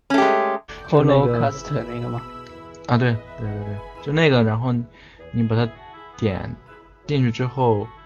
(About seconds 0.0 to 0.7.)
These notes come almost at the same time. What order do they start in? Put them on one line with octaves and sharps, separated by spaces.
C#4 A3 G4 G#3